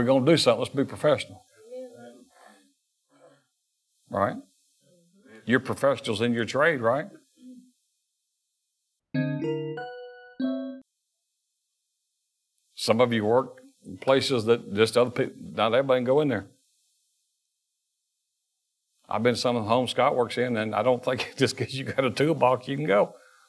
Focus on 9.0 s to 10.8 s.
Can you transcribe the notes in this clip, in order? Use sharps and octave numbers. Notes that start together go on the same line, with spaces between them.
D3 C4 D#5 G#6
D3 E4 A#4
B4 F#5 F#6
C4 C#5 E5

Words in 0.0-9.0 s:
going to do something, let's be professional. Right? You're professionals in your trade, right?